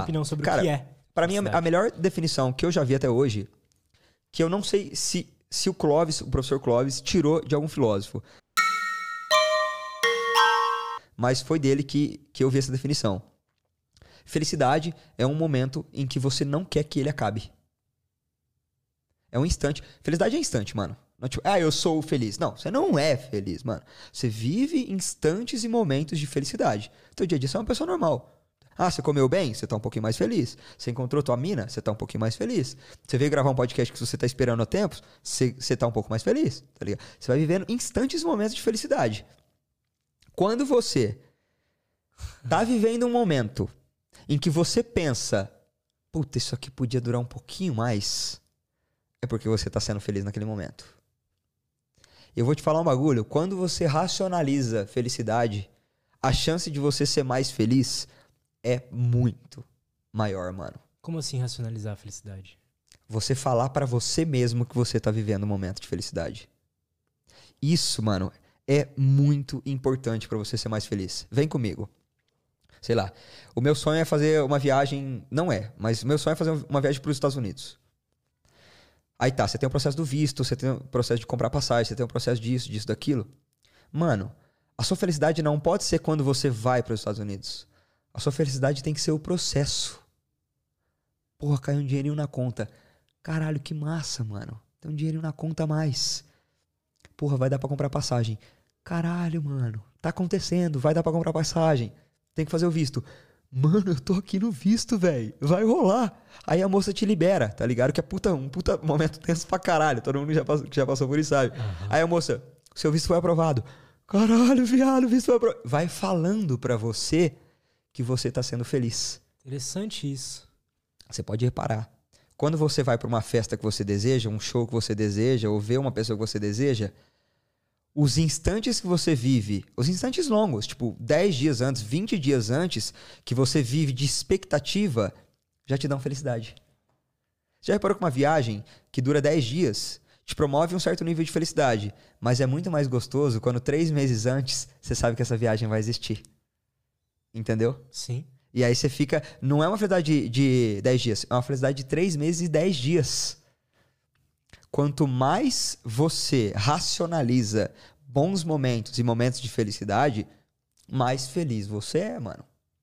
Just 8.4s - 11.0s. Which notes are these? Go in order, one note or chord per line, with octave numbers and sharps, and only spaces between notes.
E6 F6 A#6 C#7
D#5 C6 D6 D7
A#4 C#6 A#6 C7
A5 A#5 C6 C#6 E6 G6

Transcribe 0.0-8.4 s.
sua opinião sobre Cara, o que é. Pra mim, a, melhor definição que eu já vi até hoje, que eu não sei se, se o Clóvis, o professor Clóvis, tirou de algum filósofo,